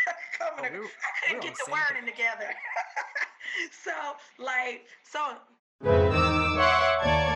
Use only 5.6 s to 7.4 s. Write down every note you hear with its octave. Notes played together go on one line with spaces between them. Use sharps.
F2 G#2 C#3 C4 B4 E5
E2 D#3 D6 E6
C#5 E5 F#5 C6 D6
D#2 A#3 C#5 D5 A5 G#6